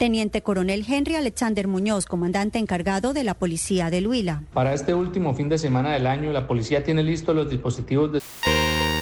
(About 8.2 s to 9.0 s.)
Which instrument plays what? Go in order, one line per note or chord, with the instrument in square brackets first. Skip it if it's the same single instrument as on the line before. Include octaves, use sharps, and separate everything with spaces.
[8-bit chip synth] D#2 A#5 [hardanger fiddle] A#4 C5